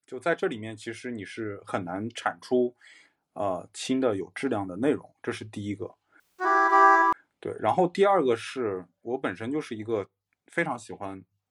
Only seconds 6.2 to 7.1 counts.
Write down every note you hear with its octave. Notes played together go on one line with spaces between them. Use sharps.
F#4
E4 G4
E4 G4